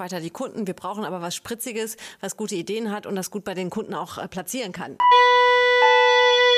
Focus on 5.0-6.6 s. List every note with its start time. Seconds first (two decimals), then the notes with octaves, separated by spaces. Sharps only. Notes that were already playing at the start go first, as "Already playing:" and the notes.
Already playing: B5
5.12 B4
5.82 A5